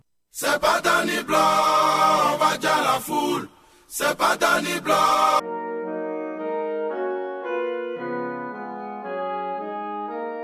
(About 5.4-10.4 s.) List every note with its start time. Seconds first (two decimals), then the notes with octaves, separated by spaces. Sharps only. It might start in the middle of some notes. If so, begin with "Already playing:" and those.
Already playing: F#3 A#3 D#4 A#4
5.82 F#3 A#3 D#4 A#4
6.36 G#3 D#4 A#4
6.89 A#3 C#4 F#4
7.42 A#3 F4 B4
7.96 C#3 F3 B3 F4 B4
8.49 G#3 B3 F4
9.02 F#3 C#4 G#4
9.54 G#3 D#4 G#4
10.08 A#3 D#4 A#4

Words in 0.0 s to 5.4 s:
C'est pas Danny Blanc, on va dire la foule. C'est pas Danny Blanc,